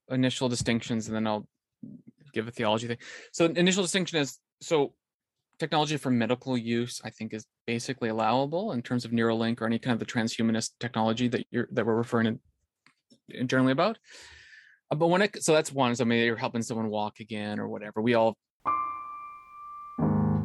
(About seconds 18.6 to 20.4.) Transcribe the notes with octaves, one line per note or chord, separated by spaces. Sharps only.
C6 D6
D#2 G#2